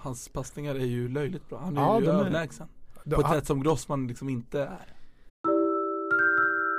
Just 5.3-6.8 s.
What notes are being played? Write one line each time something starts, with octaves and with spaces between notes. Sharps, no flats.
E4 G4 D5 E6
F6
G6
E6
F6